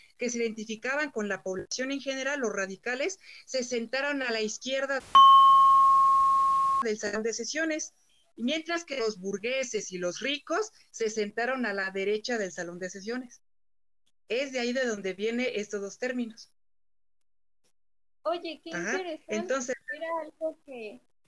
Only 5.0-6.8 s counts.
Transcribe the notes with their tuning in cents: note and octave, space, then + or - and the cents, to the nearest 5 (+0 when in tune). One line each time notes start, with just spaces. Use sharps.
C#6 -40